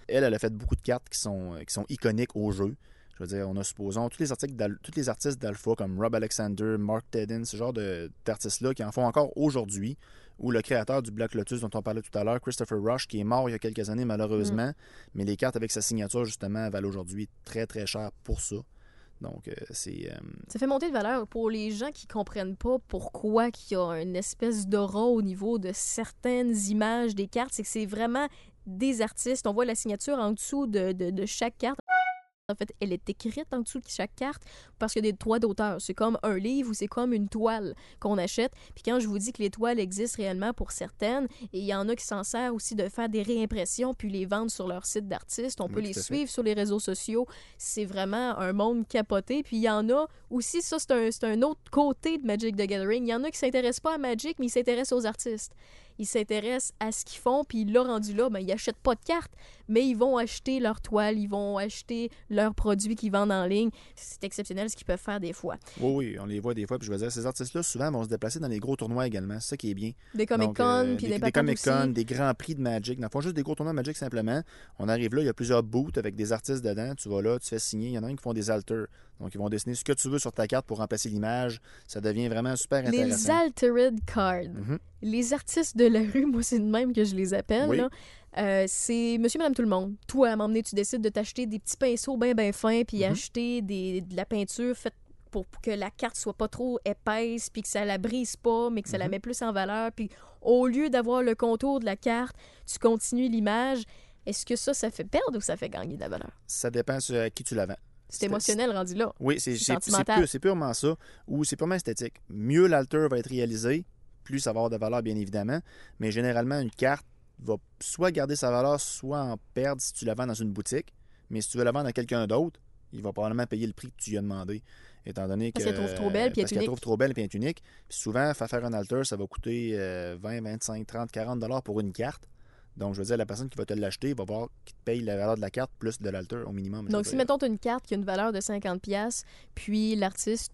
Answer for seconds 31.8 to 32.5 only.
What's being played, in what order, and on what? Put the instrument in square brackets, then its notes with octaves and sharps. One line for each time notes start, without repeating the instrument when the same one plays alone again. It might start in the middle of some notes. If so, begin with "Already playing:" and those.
[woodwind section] F#5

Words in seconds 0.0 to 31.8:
Elle, elle a fait beaucoup de cartes qui sont, qui sont iconiques au jeu. Je veux dire, on a, supposons, tous les, articles tous les artistes d'Alpha, comme Rob Alexander, Mark Tedden, ce genre d'artistes-là, qui en font encore aujourd'hui, ou le créateur du Black Lotus dont on parlait tout à l'heure, Christopher Rush, qui est mort il y a quelques années, malheureusement, Mm. mais les cartes avec sa signature, justement, valent aujourd'hui très, très cher pour ça. Donc, euh, c'est... euh, Ça fait monter de valeur pour les gens qui comprennent pas pourquoi qu'il y a une espèce d'aura au niveau de certaines images des cartes. C'est que c'est vraiment des artistes. On voit la signature en dessous de, de, de chaque carte.